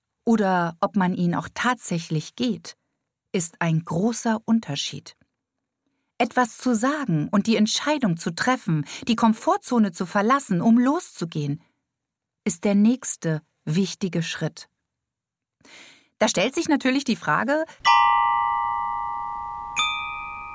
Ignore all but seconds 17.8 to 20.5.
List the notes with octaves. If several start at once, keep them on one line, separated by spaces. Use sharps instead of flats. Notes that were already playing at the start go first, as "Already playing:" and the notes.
G#5 A#5 C6 D6 B6 F#7
D#6 D7 D#7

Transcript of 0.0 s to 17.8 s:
oder ob man ihn auch tatsächlich geht, ist ein großer Unterschied. Etwas zu sagen und die Entscheidung zu treffen, die Komfortzone zu verlassen, um loszugehen, ist der nächste wichtige Schritt. Da stellt sich natürlich die Frage,